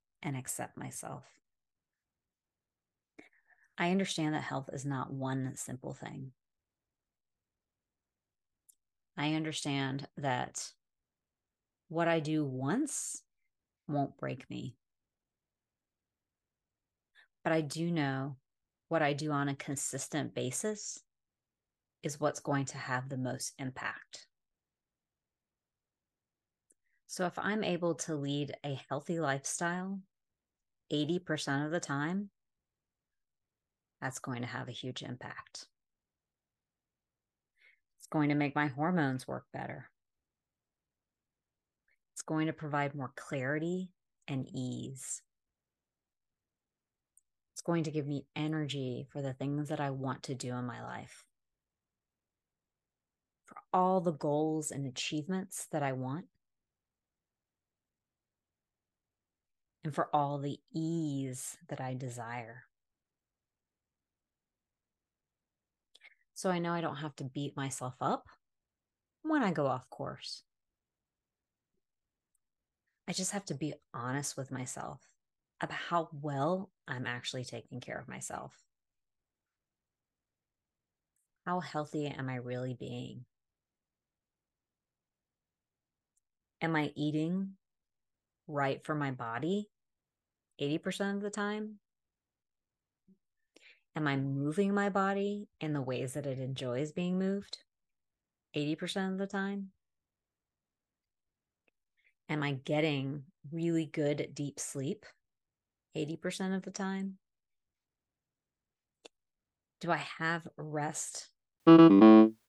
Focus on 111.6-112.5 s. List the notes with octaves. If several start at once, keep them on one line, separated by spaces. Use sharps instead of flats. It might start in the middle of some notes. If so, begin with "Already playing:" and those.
E3
E3
G2
A2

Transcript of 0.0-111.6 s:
and accept myself. I understand that health is not one simple thing. I understand that what I do once won't break me. But I do know what I do on a consistent basis is what's going to have the most impact. So if I'm able to lead a healthy lifestyle 80% of the time, that's going to have a huge impact. It's going to make my hormones work better. It's going to provide more clarity and ease. It's going to give me energy for the things that I want to do in my life, for all the goals and achievements that I want, and for all the ease that I desire. So I know I don't have to beat myself up when I go off course. I just have to be honest with myself about how well I'm actually taking care of myself. How healthy am I really being? Am I eating right for my body 80% of the time? Am I moving my body in the ways that it enjoys being moved 80% of the time? Am I getting really good deep sleep 80% of the time? Do I have rest